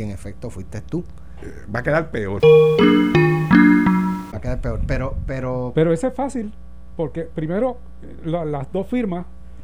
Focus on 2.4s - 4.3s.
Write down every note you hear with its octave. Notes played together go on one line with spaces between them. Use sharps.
D#3 A#4
F#3 A#3 D4 G#4
D#3 F4
F#3 A#3 D4
F#3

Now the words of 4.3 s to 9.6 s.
Va a quedar peor. Pero, pero, pero ese es fácil, porque primero las dos firmas